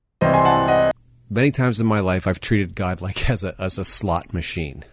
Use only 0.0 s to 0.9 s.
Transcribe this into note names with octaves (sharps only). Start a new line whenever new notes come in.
C2 C3 E3 C5 D#5
G#5 C6
F#5 A5
D#5 F#5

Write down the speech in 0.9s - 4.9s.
many times in my life I've treated God like as a as a slot machine.